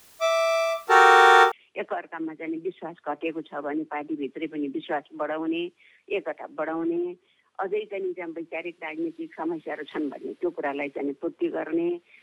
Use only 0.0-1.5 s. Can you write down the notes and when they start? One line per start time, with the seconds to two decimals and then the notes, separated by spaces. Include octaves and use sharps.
0.21 E5 D6
0.89 F#4 G4 A4 A#4 A5